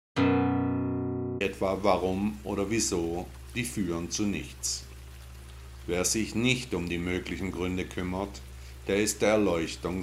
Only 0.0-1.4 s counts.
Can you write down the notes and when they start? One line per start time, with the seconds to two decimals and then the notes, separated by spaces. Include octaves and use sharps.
0.16 F#2 B2